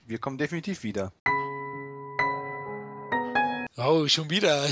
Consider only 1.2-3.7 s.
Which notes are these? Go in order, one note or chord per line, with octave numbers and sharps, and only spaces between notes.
C#3 B5 B6
C#3
C#3 B5 B6
G#3
B3 A#5 A#6
G#5 G#6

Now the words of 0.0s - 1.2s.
Wir kommen definitiv wieder.